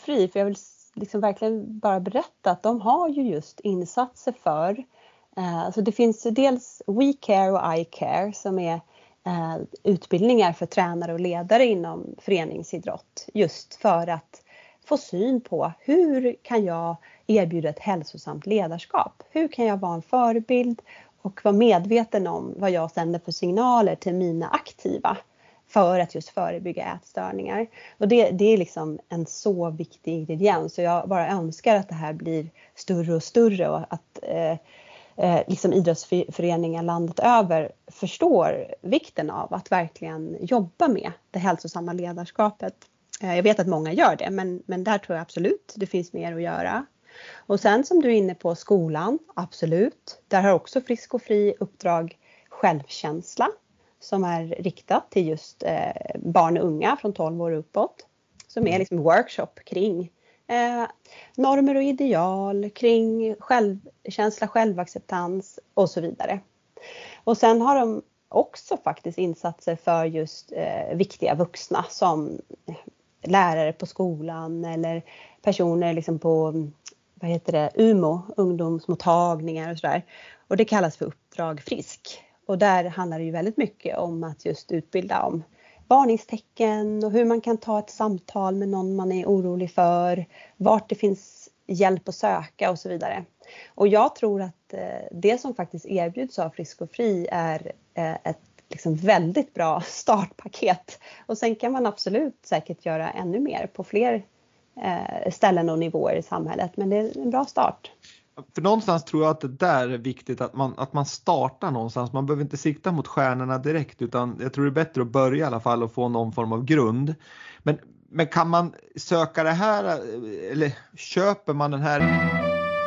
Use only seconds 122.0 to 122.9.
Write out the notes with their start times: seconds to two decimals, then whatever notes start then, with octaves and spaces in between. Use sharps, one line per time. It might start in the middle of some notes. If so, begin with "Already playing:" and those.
Already playing: F2 E3 B3 E5
122.42 D5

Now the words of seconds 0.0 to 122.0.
Fri för jag vill liksom verkligen bara berätta att de har ju just insatser för Eh, så det finns dels WeCare och iCare som är eh, utbildningar för tränare och ledare inom föreningsidrott just för att få syn på hur kan jag erbjuda ett hälsosamt ledarskap? Hur kan jag vara en förebild och vara medveten om vad jag sänder för signaler till mina aktiva för att just förebygga ätstörningar. Och det, det är liksom en så viktig ingrediens och jag bara önskar att det här blir större och större och att eh, eh, liksom idrottsföreningar landet över förstår vikten av att verkligen jobba med det hälsosamma ledarskapet. Eh, jag vet att många gör det men, men där tror jag absolut det finns mer att göra. Och sen som du är inne på skolan, absolut. Där har också Frisk och Fri uppdrag självkänsla som är riktat till just eh, barn och unga från 12 år uppåt. Som är liksom workshop kring eh, normer och ideal, kring självkänsla, självacceptans och så vidare. Och sen har de också faktiskt insatser för just eh, viktiga vuxna som lärare på skolan eller personer liksom på vad heter det, UMO, ungdomsmottagningar och sådär. Och det kallas för Uppdrag Frisk. Och där handlar det ju väldigt mycket om att just utbilda om varningstecken och hur man kan ta ett samtal med någon man är orolig för, vart det finns hjälp att söka och så vidare. Och jag tror att eh, det som faktiskt erbjuds av Frisk och Fri är eh, ett liksom väldigt bra startpaket. Och sen kan man absolut säkert göra ännu mer på fler eh, ställen och nivåer i samhället. Men det är en bra start. För någonstans tror jag att det där är viktigt att man, att man startar någonstans. Man behöver inte sikta mot stjärnorna direkt utan jag tror det är bättre att börja i alla fall och få någon form av grund. Men, men kan man söka det här eller köper man den här?